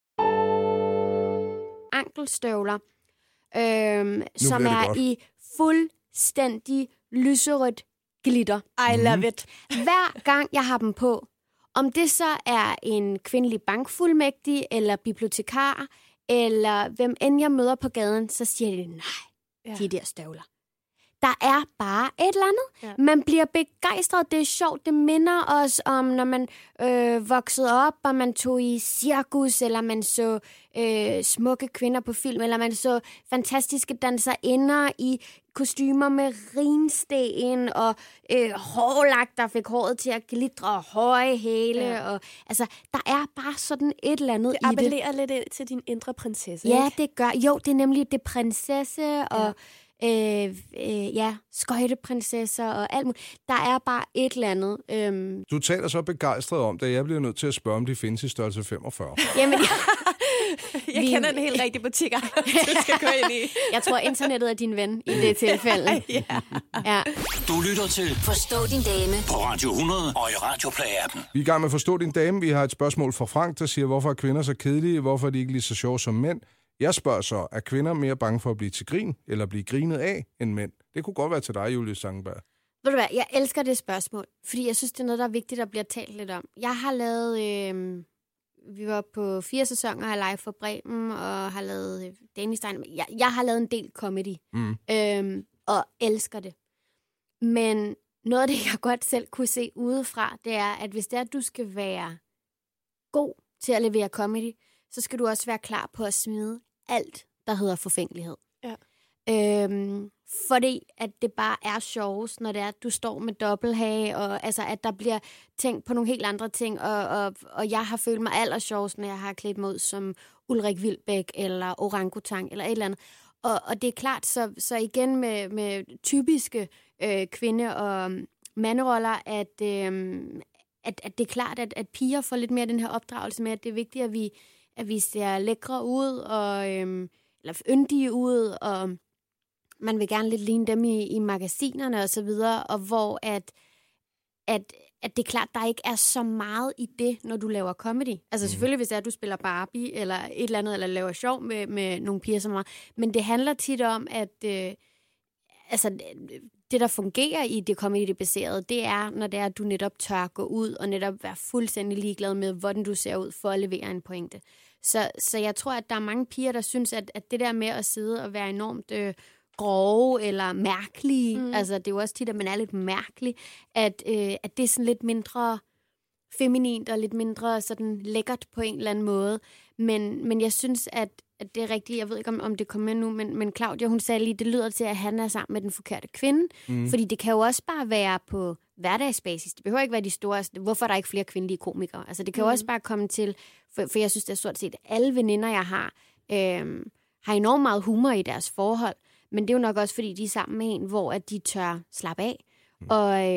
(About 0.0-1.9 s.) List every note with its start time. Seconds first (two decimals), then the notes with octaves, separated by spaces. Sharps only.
0.19 G2 A4 A5